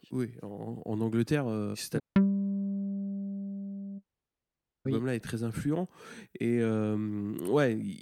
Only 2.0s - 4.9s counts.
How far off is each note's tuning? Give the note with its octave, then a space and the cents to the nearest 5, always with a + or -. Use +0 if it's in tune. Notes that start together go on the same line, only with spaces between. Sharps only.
G3 +15